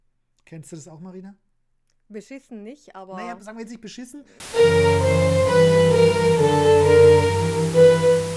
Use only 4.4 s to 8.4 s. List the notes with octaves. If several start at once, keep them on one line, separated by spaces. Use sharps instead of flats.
F#2 C#3 E3 A#4
C5
G2 E3 B4
A#4
F#2 D3 A4
A#4
G2 E3
B4